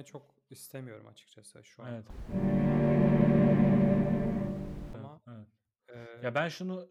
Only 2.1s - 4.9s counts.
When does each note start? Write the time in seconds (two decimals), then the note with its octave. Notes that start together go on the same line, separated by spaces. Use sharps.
2.30 A#2 D3 F#3 G3 A3